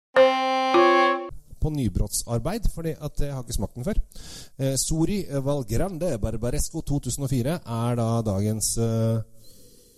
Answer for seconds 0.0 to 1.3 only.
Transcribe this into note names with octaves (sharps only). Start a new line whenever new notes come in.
C4 C5
F4 C#5